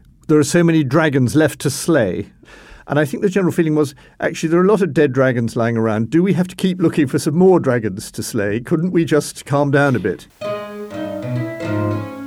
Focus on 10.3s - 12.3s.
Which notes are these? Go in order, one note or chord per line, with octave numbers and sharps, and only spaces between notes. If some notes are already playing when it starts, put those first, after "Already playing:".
G#3 D#5
G2 D#4
B2
E4
G#2 F3 C5
C#4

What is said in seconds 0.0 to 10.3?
there are so many dragons left to slay. And I think the general feeling was actually there are a lot of dead dragons lying around. Do we have to keep looking for some more dragons to slay? Couldn't we just calm down a bit?